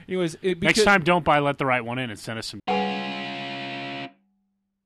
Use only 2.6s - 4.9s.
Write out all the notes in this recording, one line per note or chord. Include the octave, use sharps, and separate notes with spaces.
G3 C#4 F4 G#4 B4 F#5 G#5